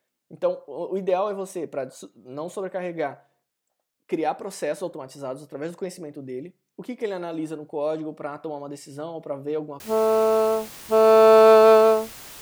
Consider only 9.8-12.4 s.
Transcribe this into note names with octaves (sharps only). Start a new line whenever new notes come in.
A3
A3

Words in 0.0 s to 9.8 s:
Então, o ideal é você, para não sobrecarregar, criar processos automatizados através do conhecimento dele. O que, que ele analisa no código para tomar uma decisão ou para ver alguma